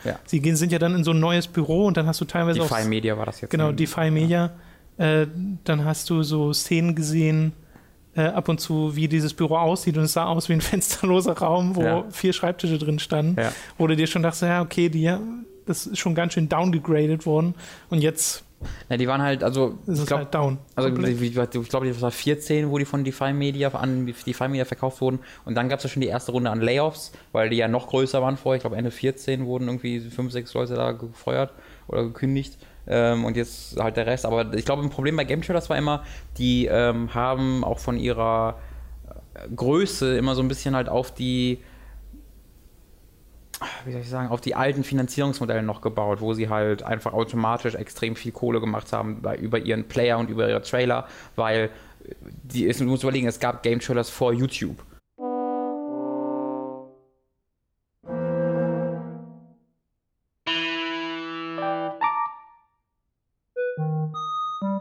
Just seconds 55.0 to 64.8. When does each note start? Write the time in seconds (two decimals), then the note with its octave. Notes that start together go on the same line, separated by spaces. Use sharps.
55.21 B3 D4
55.89 C3
58.07 E2 E3 A#3 C5
60.47 E3
61.58 D5 G5
62.01 A5 A#5 D6
63.56 B4
63.77 D#3
64.14 D#6
64.62 G3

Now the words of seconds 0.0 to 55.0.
Ja. Sie gehen, sind ja dann in so ein neues Büro und dann hast du teilweise auch DeFi Media war das jetzt. Genau, DeFi Media. Äh, dann hast du so Szenen gesehen, äh, ab und zu, wie dieses Büro aussieht. Und es sah aus wie ein fensterloser Raum, wo Ja. vier Schreibtische drin standen. Ja. Wo du dir schon dachtest, ja, okay, die, das ist schon ganz schön downgegradet worden. Und jetzt Ja, die waren halt, also, ist ich glaub, halt down. also wie- ich glaube, das war 14, wo die von DeFi Media an DeFi Media verkauft wurden. Und dann gab es ja schon die erste Runde an Layoffs, weil die ja noch größer waren vorher. Ich glaube, Ende 14 wurden irgendwie fünf, sechs Leute da gefeuert oder gekündigt. Ähm, und jetzt halt der Rest. Aber ich glaube, ein Problem bei Game Trailers war immer, die ähm, haben auch von ihrer äh, Größe immer so ein bisschen halt auf die wie soll ich sagen, auf die alten Finanzierungsmodelle noch gebaut, wo sie halt einfach automatisch extrem viel Kohle gemacht haben bei, über ihren Player und über ihre Trailer, weil die, es, du musst überlegen, es gab Game Trailers vor YouTube.